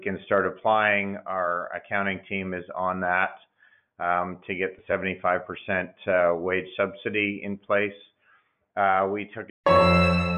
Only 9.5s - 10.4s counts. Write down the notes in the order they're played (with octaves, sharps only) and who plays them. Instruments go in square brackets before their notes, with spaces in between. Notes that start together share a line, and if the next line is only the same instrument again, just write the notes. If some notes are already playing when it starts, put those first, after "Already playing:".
[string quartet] F2 E6 [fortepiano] C#5